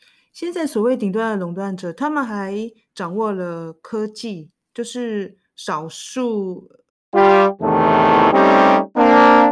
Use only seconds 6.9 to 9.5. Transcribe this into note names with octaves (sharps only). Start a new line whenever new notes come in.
G3 F4 G4
E2 A2 C3 D#3 E3 A3
G3 A3 C4 C#4 D#4 G4
A#3 C4 D4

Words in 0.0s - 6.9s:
现在所谓顶端的垄断者，他们还掌握了科技，就是少数，